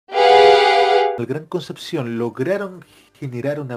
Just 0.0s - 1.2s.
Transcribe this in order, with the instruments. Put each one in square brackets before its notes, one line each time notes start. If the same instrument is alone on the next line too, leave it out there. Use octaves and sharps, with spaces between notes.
[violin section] G4 G#4 B4 F5 F#5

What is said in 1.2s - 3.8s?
el Gran Concepción lograron generar una